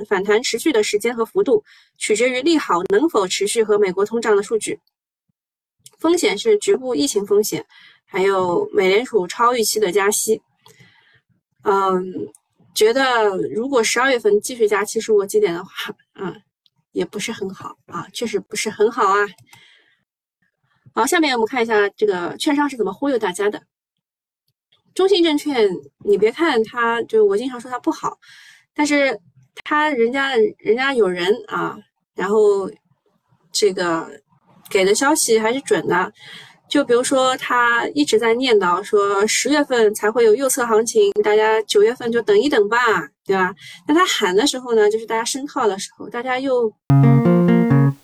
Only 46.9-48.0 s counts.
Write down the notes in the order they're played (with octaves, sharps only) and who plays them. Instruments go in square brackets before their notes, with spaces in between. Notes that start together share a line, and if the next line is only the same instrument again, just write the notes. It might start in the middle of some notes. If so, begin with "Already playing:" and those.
Already playing: [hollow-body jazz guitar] C#3
A#3
F3
A#3
C#3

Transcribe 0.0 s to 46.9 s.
反弹持续的时间和幅度取决于利好能否持续和美国通胀的数据。风险是局部疫情风险，还有美联储超预期的加息。嗯，觉得如果十二月份继续加七十五个基点的话，嗯。也不是很好啊，确实不是很好啊。好，下面我们看一下这个券商是怎么忽悠大家的。中信证券，你别看它，就我经常说它不好，但是它人家人家有人啊，然后这个给的消息还是准的。就比如说，他一直在念叨说十月份才会有右侧行情，大家九月份就等一等吧，对吧？那他喊的时候呢，就是大家深套的时候，大家又。